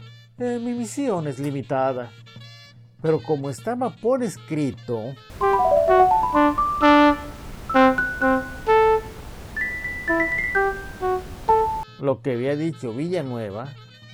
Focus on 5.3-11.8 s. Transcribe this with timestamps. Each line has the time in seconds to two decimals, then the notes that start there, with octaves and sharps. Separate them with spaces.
5.41 G4 C6
5.53 B5
5.59 F#5
5.65 E5
5.71 D5
5.77 E5
5.88 F#4 E5
6.00 F#5
6.11 A5
6.23 B5
6.35 D4 C6
6.58 D6
6.82 D4 E6
7.70 E6
7.75 C4 F#6
7.98 F#6
8.22 C4 F#6
8.68 A4
9.57 A6
9.61 B6
9.84 B6
10.08 E4 A6
10.20 B6
10.32 B6
10.38 C7
10.44 B6
10.55 G4 G6
11.02 F#4
11.48 A4 A5